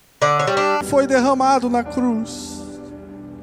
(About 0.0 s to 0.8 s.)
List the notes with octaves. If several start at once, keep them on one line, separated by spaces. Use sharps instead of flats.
D3 D5
C#5
G3
D4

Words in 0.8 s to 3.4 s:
foi derramado na cruz.